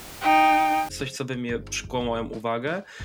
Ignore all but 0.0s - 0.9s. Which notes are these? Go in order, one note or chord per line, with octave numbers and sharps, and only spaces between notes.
D#4 G5